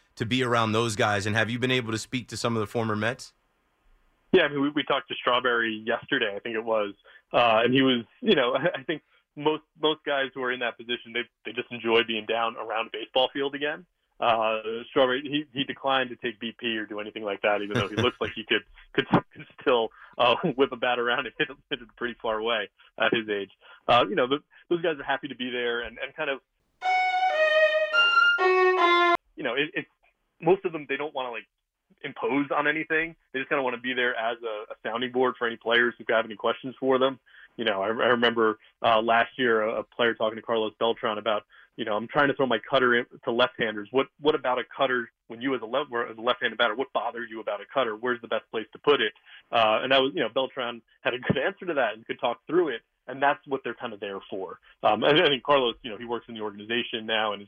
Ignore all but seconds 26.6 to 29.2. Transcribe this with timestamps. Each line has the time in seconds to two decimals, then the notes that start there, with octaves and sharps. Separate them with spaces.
26.83 F#5
27.33 D#5
27.93 F6
28.38 F#4
28.77 F4